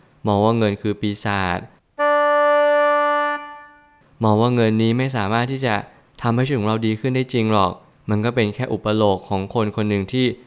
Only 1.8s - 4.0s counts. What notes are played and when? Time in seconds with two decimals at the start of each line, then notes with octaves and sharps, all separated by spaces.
1.99 D4 D5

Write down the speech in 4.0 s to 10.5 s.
มองว่าเงินนี้ไม่สามารถที่จะทำให้ชีวิตของเราดีขึ้นได้จริงหรอกมันก็เป็นแค่อุปโลกของคนคนหนึ่งที่